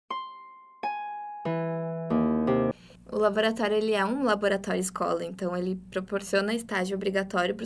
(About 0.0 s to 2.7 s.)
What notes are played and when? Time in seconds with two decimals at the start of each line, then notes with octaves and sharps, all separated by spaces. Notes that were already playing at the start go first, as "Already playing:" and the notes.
0.10 C6
0.83 G#5
1.45 E3
2.10 D#2
2.47 C3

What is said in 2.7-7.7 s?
O laboratório ele é um laboratório escola, então ele proporciona estágio obrigatório para